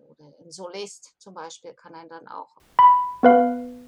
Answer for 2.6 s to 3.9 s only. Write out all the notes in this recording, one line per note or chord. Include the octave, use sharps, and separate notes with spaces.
B5
B3 B4 F5